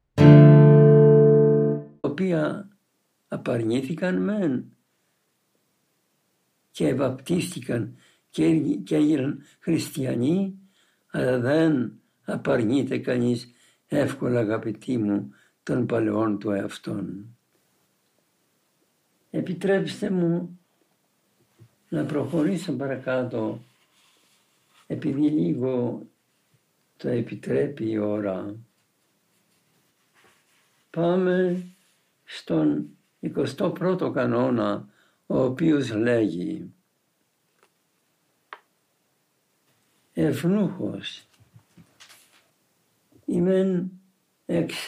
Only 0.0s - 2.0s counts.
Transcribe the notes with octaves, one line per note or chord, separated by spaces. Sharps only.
D3 F3 A3